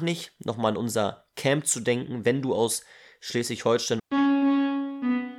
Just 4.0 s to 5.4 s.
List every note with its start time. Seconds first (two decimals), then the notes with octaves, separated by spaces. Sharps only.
4.12 C#4
4.43 C#4
5.03 B3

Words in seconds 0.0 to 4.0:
nicht, nochmal an unser Camp zu denken. Wenn du aus Schleswig-Holstein